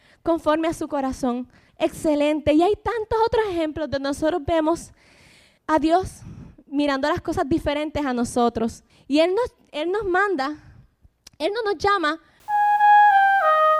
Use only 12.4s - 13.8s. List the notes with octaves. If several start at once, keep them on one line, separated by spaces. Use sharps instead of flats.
G#5
G#5
G5
D#5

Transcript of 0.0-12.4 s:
conforme a su corazón. Excelente. Y hay tantos otros ejemplos donde nosotros vemos a Dios mirando las cosas diferentes a nosotros. Y Él nos, Él nos manda, Él no nos llama